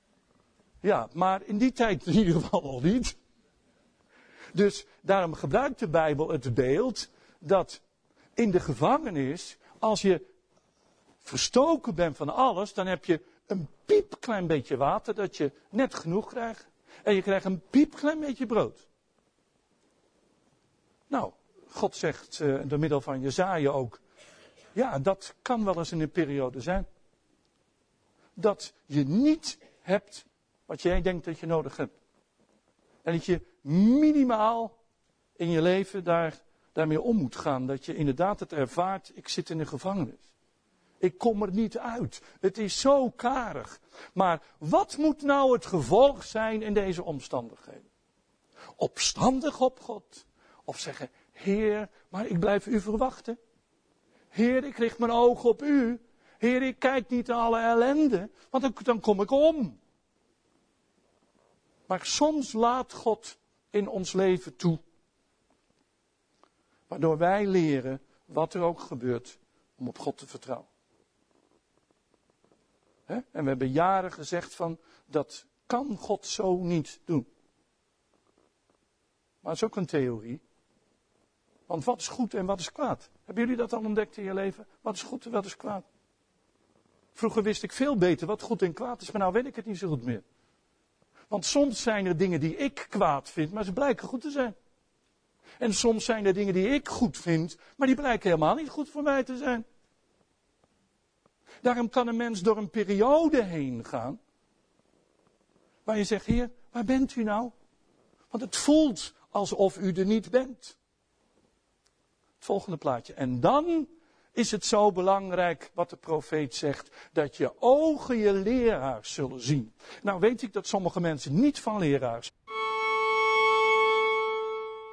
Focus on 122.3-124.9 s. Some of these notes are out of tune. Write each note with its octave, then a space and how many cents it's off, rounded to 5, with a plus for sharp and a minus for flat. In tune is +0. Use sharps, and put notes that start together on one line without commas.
A4 +0 C#6 -5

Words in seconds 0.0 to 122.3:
Ja, maar in die tijd in ieder geval al niet. Dus daarom gebruikt de Bijbel het beeld dat in de gevangenis, als je verstoken bent van alles, dan heb je een piepklein beetje water dat je net genoeg krijgt. En je krijgt een piepklein beetje brood. Nou, God zegt uh, door middel van Jezaja ook, ja, dat kan wel eens in een periode zijn. Dat je niet hebt wat jij denkt dat je nodig hebt. En dat je minimaal in je leven daar, daarmee om moet gaan. Dat je inderdaad het ervaart, ik zit in de gevangenis. Ik kom er niet uit. Het is zo karig. Maar wat moet nou het gevolg zijn in deze omstandigheden? Opstandig op God. Of zeggen, Heer, maar ik blijf u verwachten. Heer, ik richt mijn ogen op u. Heer, ik kijk niet naar alle ellende, want dan, dan kom ik om. Maar soms laat God in ons leven toe. Waardoor wij leren, wat er ook gebeurt, om op God te vertrouwen. En we hebben jaren gezegd van, dat kan God zo niet doen. Maar het is ook een theorie. Want wat is goed en wat is kwaad? Hebben jullie dat al ontdekt in je leven? Wat is goed en wat is kwaad? Vroeger wist ik veel beter wat goed en kwaad is, maar nou weet ik het niet zo goed meer. Want soms zijn er dingen die ik kwaad vind, maar ze blijken goed te zijn. En soms zijn er dingen die ik goed vind, maar die blijken helemaal niet goed voor mij te zijn. Daarom kan een mens door een periode heen gaan. Waar je zegt, Heer, waar bent u nou? Want het voelt alsof u er niet bent. Het volgende plaatje. En dan is het zo belangrijk wat de profeet zegt, dat je ogen je leraars zullen zien. Nou weet ik dat sommige mensen niet van leraars